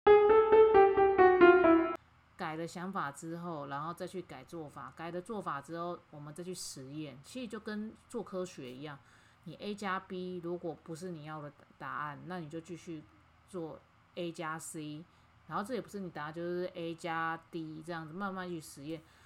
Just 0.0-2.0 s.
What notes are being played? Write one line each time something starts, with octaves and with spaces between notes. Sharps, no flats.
G#4
A4
A4
G4
G4
F#4
F4
E4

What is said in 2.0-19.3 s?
改了想法之后，然后再去改做法，改了做法之后，我们再去实验。其实就跟做科学一样，你 A 加 B 如果不是你要的答案，那你就继续 做 A 加 C，然后这也不是你答案，就是 A 加 D 这样子慢慢去实验。